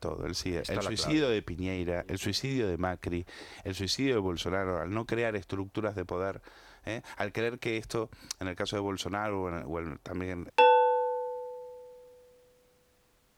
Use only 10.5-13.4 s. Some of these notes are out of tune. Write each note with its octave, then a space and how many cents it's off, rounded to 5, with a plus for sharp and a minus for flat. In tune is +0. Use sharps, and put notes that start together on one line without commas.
B4 +10 A5 +0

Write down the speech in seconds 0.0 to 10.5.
todo. El, el suicidio de Piñeira, el suicidio de Macri, el suicidio de Bolsonaro, al no crear estructuras de poder, ¿eh? al creer que esto, en el caso de Bolsonaro o, también